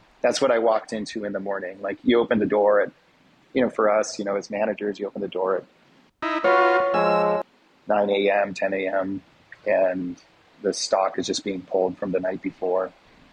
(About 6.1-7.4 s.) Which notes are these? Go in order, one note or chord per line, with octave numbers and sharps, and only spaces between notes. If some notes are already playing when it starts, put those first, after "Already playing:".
D#4 E4
F4 F#4 B4 C#5
F3 G#3 G#5 E6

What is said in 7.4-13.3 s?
9 a.m., 10 a.m., and the stock is just being pulled from the night before.